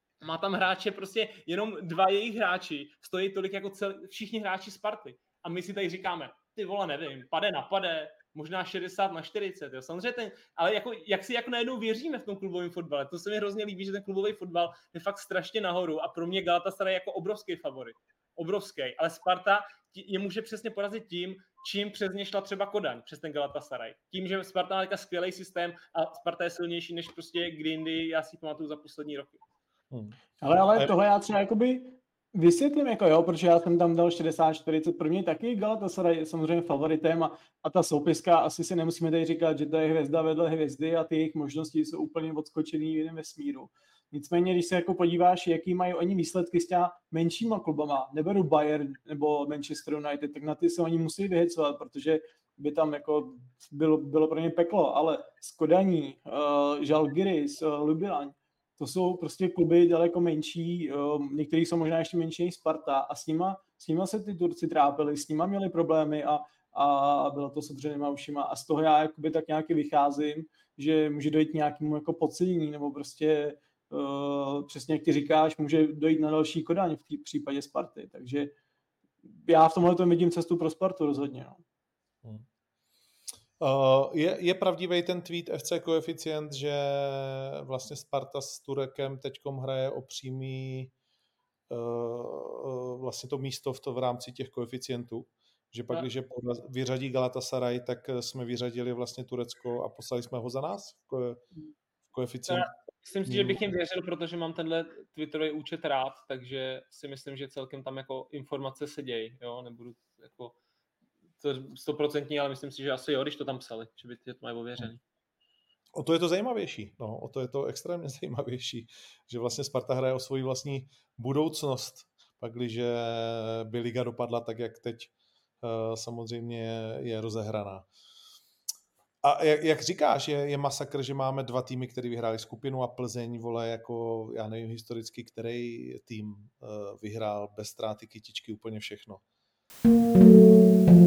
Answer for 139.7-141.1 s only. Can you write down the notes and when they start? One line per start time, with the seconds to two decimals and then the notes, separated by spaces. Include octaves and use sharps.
139.85 A#3
140.15 F#3
140.21 A3
140.88 F3